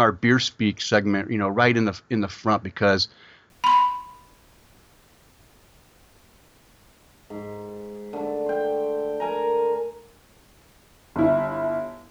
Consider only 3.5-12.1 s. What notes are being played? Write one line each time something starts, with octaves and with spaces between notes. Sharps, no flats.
B5 C6
G#2
D3 A3
C5 G5
A#4 G#5 A#5
G1 E4